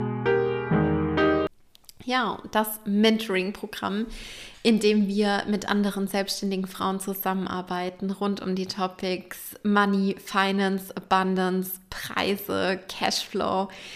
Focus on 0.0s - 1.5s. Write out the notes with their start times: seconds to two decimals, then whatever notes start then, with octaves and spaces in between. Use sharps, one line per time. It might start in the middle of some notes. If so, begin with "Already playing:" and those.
Already playing: B2 G#3
0.26 G4 A#4
0.71 E2 D#3 G#3
1.17 D#4 G4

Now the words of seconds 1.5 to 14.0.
Ja, das Mentoring-Programm, in dem wir mit anderen selbstständigen Frauen zusammenarbeiten, rund um die Topics Money, Finance, Abundance, Preise, Cashflow